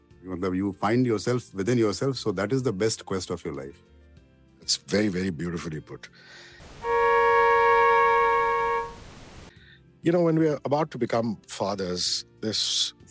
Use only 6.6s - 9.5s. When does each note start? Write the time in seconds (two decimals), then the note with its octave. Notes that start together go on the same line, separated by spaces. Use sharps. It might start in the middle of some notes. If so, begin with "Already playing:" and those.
6.85 A#4 C#5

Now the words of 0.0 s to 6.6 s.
You you find yourself within yourself, so that is the best quest of your life. It's very, very beautifully put.